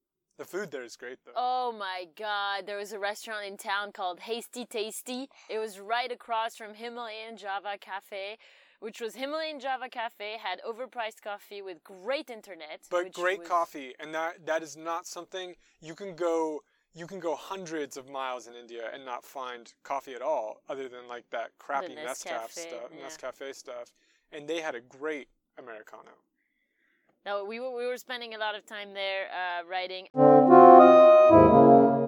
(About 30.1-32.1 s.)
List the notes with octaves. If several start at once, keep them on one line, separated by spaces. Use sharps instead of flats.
D3 C4
C4 F4 F#4
D#5 D#6
D#2 G#2 E4
C#3 A#3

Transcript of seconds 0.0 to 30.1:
The food there is great though. Oh my god, there was a restaurant in town called Hasty Tasty. It was right across from Himalayan Java Cafe, which was Himalayan Java Cafe, had overpriced coffee with great internet. but great was- coffee and that that is not something you can go you can go hundreds of miles in India and not find coffee at all other than like that crappy Nescafe, stuff yeah. Nescafe stuff and they had a great americano No, we were we were spending a lot of time there uh, writing.